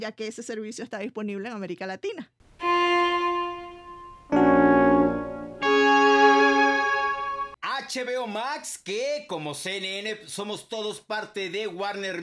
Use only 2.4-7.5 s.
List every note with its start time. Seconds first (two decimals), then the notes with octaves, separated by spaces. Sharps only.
2.63 F4
4.32 A#1 C#4 D4 F#4
5.63 C#4 G#4 C#5 G#5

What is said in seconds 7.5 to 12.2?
HBO Max, que como CNN somos todos parte de Warner